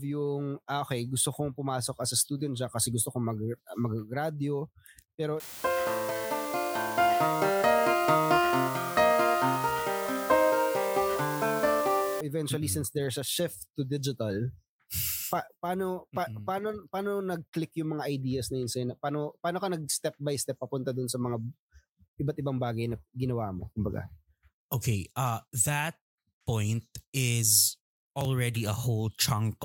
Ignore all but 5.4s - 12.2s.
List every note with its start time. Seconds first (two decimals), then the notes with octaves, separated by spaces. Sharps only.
5.64 F4 C5
5.87 A2
6.09 A3
6.31 D4
6.54 F4
6.75 A2
6.97 F4 F5
7.20 D#3
7.42 G3
7.64 A#3 D#5
7.86 F4
8.08 D#3
8.31 F4
8.53 C3
8.75 F3
8.97 A#3 D#5
9.19 F4
9.41 C3
9.64 A#4
9.86 G3
10.08 C4
10.30 D#4 C5
10.52 A#4
10.75 G3
10.96 G4
11.19 D3
11.42 A3
11.63 D4 D5
11.86 G4